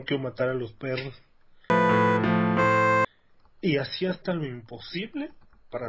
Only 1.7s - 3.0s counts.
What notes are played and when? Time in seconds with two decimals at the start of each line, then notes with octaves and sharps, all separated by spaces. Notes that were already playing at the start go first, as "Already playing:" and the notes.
Already playing: A2 F3 A3 B4
1.89 A2
2.24 F3 A3
2.57 A2 C5